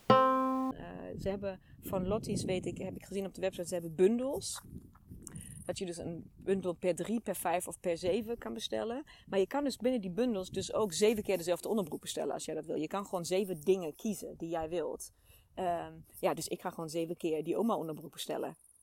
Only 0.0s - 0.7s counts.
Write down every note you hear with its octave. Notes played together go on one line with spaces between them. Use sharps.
C4